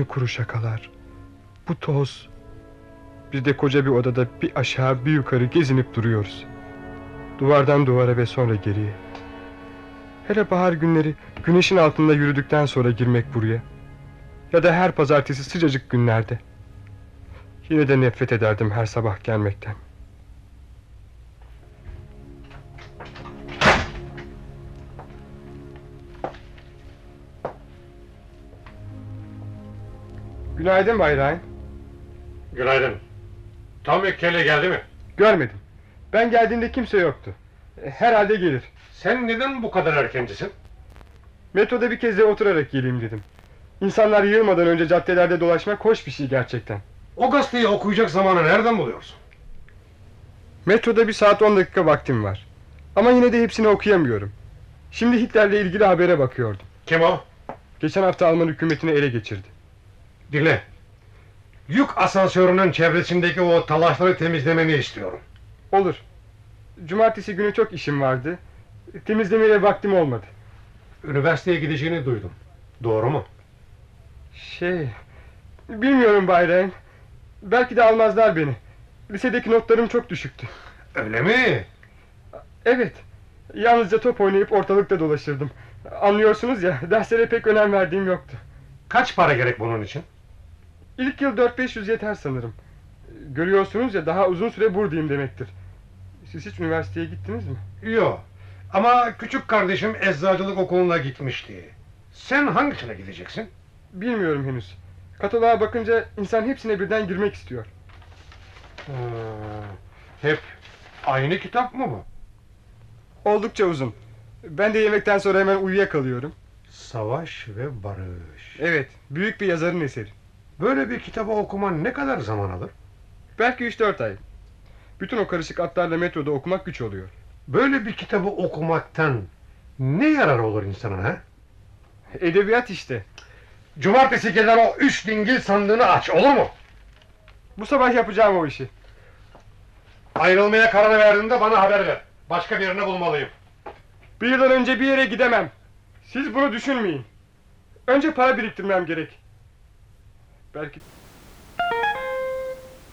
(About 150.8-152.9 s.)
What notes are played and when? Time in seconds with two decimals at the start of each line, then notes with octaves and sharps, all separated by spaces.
151.59 F5
151.71 A#4
151.83 G#5
151.95 C5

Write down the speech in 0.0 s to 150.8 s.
kuru şakalar. Bu toz. Biz de koca bir odada bir aşağı bir yukarı gezinip duruyoruz. Duvardan duvara ve sonra geriye. Hele bahar günleri güneşin altında yürüdükten sonra girmek buraya. Ya da her pazartesi sıcacık günlerde. Yine de nefret ederdim her sabah gelmekten. Günaydın Bay Ryan. Günaydın. Tommy Kelly geldi mi? Görmedim. Ben geldiğimde kimse yoktu. Herhalde gelir. Sen neden bu kadar erkencisin? Metroda bir kez de oturarak geleyim dedim. İnsanlar yığılmadan önce caddelerde dolaşmak hoş bir şey gerçekten. O gazeteyi okuyacak zamanı nereden buluyorsun? Metroda bir saat 10 dakika vaktim var. Ama yine de hepsini okuyamıyorum. Şimdi Hitler'le ilgili habere bakıyordum. Kim o? Geçen hafta Alman hükümetini ele geçirdi. Dinle. Yük asansörünün çevresindeki o talaşları temizlemeni istiyorum. Olur. Cumartesi günü çok işim vardı. Temizlemeye vaktim olmadı. Üniversiteye gideceğini duydum. Doğru mu? Şey... Bilmiyorum Bayrain. Belki de almazlar beni. Lisedeki notlarım çok düşüktü. Öyle mi? Evet. Yalnızca top oynayıp ortalıkta dolaşırdım. Anlıyorsunuz ya, derslere pek önem verdiğim yoktu. Kaç para gerek bunun için? İlk yıl 4-500 yeter sanırım. Görüyorsunuz ya daha uzun süre buradayım demektir. Siz hiç üniversiteye gittiniz mi? Yok. Ama küçük kardeşim eczacılık okuluna gitmişti. Sen hangisine gideceksin? Bilmiyorum henüz. Kataloğa bakınca insan hepsine birden girmek istiyor. Hmm, hep aynı kitap mı bu? Oldukça uzun. Ben de yemekten sonra hemen uyuyakalıyorum. Savaş ve Barış. Evet, büyük bir yazarın eseri. Böyle bir kitabı okuman ne kadar zaman alır? Belki 3-4 ay. Bütün o karışık atlarla metroda okumak güç oluyor. Böyle bir kitabı okumaktan ne yarar olur insana ha? Edebiyat işte. Cumartesi gelen o üç dingil sandığını aç olur mu? Bu sabah yapacağım o işi. Ayrılmaya karar verdiğinde bana haber ver. Başka birini bulmalıyım. Bir yıldan önce bir yere gidemem. Siz bunu düşünmeyin. Önce para biriktirmem gerek. Belki